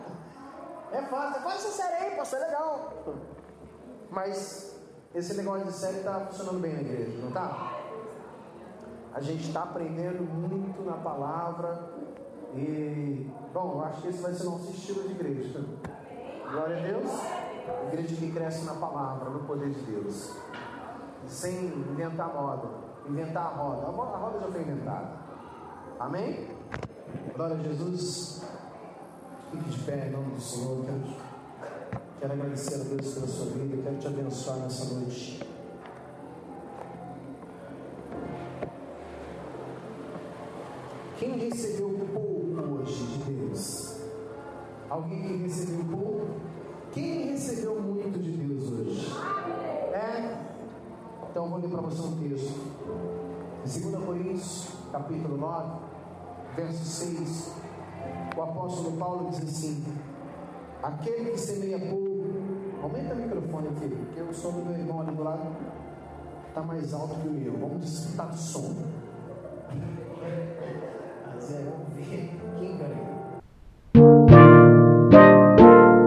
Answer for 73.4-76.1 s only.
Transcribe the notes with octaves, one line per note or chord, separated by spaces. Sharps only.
D3 A#3
A#2 D#3 F4 D5
G3 D4 C5 D#5
A#3 F4 A4